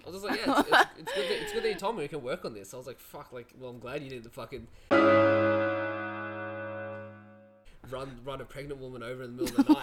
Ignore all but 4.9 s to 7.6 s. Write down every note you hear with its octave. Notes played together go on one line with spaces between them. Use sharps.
G#2 C#4 E4 D#6 F6 B6